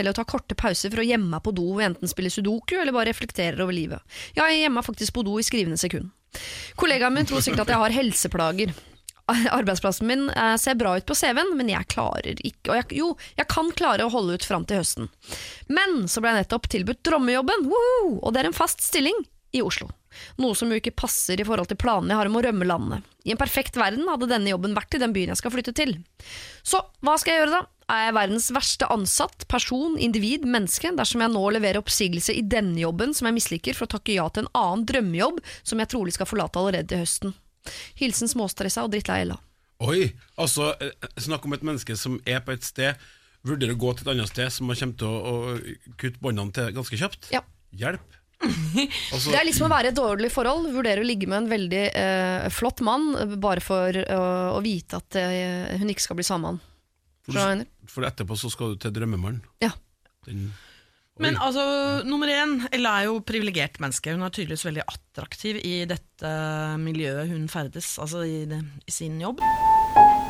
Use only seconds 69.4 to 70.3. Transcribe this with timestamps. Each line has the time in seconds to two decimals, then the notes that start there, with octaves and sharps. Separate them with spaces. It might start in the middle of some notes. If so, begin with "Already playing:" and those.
Already playing: A5
69.96 G#5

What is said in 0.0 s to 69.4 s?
selv i å ta korte pauser for å gjemme meg på do og enten spille sudoku eller bare reflekterer over livet. Ja, jeg gjemmer meg faktisk på do i skrivende sekund. Kollegaen min tror sikkert at jeg har helseplager. Arbeidsplassen min eh, ser bra ut på CV-en, men jeg klarer ikke Og jeg, jo, jeg kan klare å holde ut fram til høsten. Men så ble jeg nettopp tilbudt drømmejobben, og det er en fast stilling i Oslo. Noe som jo ikke passer i forhold til planene jeg har om å rømme landet. I en perfekt verden hadde denne jobben vært i den byen jeg skal flytte til. Så hva skal jeg gjøre da? Er jeg verdens verste ansatt, person, individ, menneske dersom jeg nå leverer oppsigelse i denne jobben som jeg misliker, for å takke ja til en annen drømmejobb som jeg trolig skal forlate allerede til høsten? Hilsen småstressa og drittlei Ella. Oi, altså eh, Snakk om et menneske som er på et sted, vurderer å gå til et annet sted, som kommer til å, å kutte båndene til ganske kjapt. Ja. Hjelp. Altså, Det er liksom å være i et dårlig forhold, vurdere å ligge med en veldig eh, flott mann bare for å, å vite at eh, hun ikke skal bli for, hva jeg mener? for etterpå så skal du til drømmemannen. Ja. Den, Men altså, nummer én, Ella er jo privilegert menneske. Hun er tydeligvis veldig attraktiv i dette miljøet hun ferdes, altså i, det, i sin jobb.